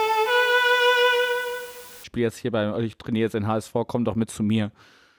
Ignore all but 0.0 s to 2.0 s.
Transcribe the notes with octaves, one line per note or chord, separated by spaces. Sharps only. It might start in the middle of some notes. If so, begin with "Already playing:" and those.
Already playing: A4
B4